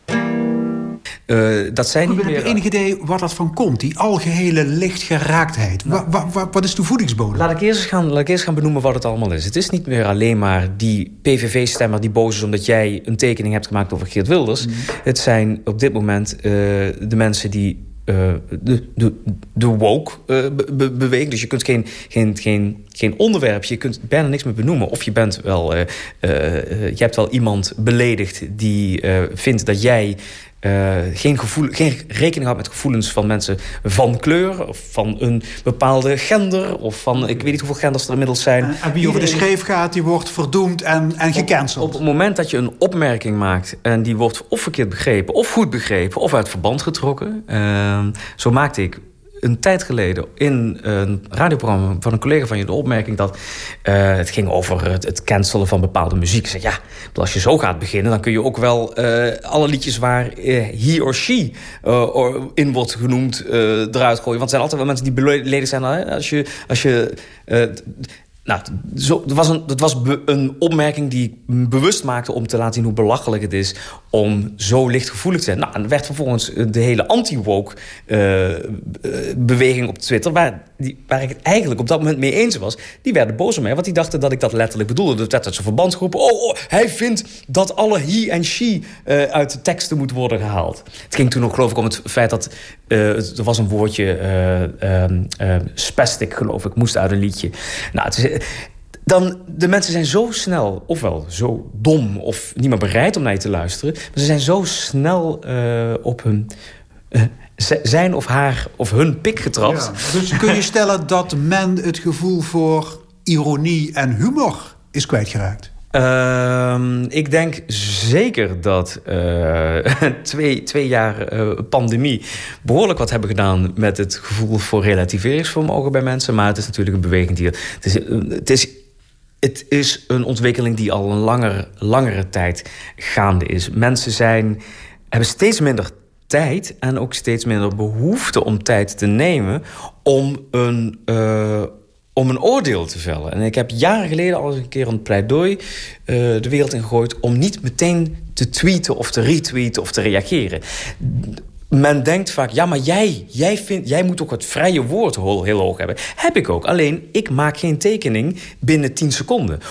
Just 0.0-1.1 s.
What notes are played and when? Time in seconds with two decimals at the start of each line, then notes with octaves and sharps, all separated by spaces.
0.08 E3 G3 A#3